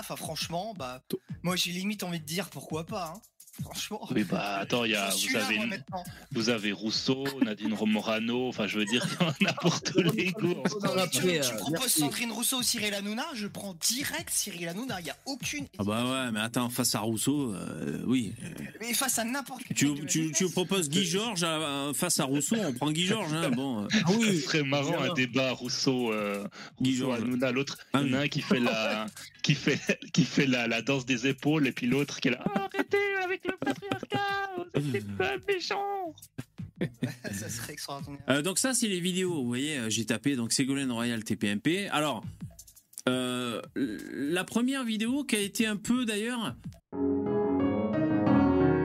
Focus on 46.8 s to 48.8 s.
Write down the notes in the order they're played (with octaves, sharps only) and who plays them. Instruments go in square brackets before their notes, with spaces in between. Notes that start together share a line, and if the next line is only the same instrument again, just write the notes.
[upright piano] F#2 G#4
G#3
E3 G#4
F#2
G#2 C#5
A3
D#3 D#4
G#2
E2 C#4
F#3
D#3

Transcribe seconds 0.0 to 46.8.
Enfin, franchement, bah, moi j'ai limite envie de dire pourquoi pas. Hein. Franchement. Oui, bah attends, il y a, vous, avez, vous Rousseau, Nadine Romorano, enfin je veux dire, il y en a pour tous les goûts. ce tu, tu euh, proposes. Sandrine Rousseau ou Cyril Hanouna, je prends direct Cyril Hanouna. Il n'y a aucune. Ah bah ouais, mais attends, face à Rousseau, euh, oui. Mais face à n'importe Tu, tu, tu proposes Guy Georges à- face à Rousseau, on prend Guy Georges, hein, bon. euh. Ah Ce oui, serait marrant un débat Rousseau, euh, Guy Rousseau Georges. Hanouna, l'autre, Ah il y en a oui. un qui fait la, qui fait, qui fait la, la danse des épaules et puis l'autre qui est là, Ah, arrêtez avec le patriarcat, vous êtes pas méchants. ça serait extraordinaire. Euh, donc ça, c'est les vidéos. Vous voyez, euh, j'ai tapé donc Ségolène Royal TPMP. Alors, euh, la première vidéo qui a été un peu d'ailleurs,